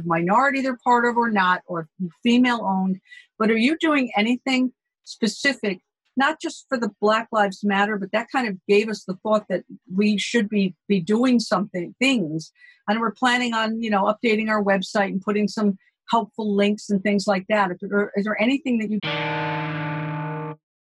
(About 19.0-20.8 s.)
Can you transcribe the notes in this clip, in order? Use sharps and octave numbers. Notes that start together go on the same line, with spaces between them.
D#3 D4